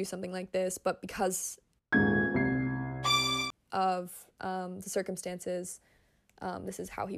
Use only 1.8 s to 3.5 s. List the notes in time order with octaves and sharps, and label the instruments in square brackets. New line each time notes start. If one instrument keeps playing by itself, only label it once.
[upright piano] D#1 G#2 G#6
C2 C7
[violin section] D6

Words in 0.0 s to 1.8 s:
something like this, but because